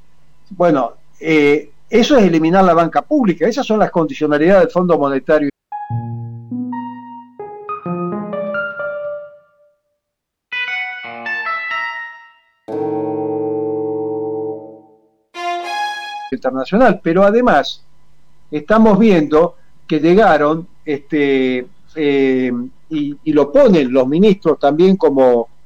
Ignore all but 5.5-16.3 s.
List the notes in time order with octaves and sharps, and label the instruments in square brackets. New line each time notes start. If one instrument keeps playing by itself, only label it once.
[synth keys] G#5
A#2
B3
A#5
[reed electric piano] G#4
D#6
F3
G#3
D5
F6
D5
[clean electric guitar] B4
F#5
A#2
A5
E5
A#5
[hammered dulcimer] A2 D#3
[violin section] F4
G#5